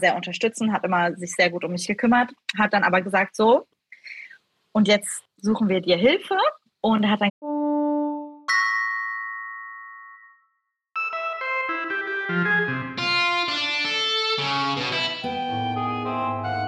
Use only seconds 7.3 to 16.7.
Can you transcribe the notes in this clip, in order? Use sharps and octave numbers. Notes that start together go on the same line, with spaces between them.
D4
C#6 E6 F#6 A#6 B6
E6
E5
C5
E4
G4
G4
F3
G#4
C3
F4
D4
A4
C#3
B2
E4
B3 G5
D#2 A2
G#4
C4 E5 G#5
G#2 E6
D#2 F5 F#5 F6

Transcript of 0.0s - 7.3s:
sehr unterstützend, hat immer sich sehr gut um mich gekümmert, hat dann aber gesagt, so, und jetzt suchen wir dir Hilfe. Und er hat dann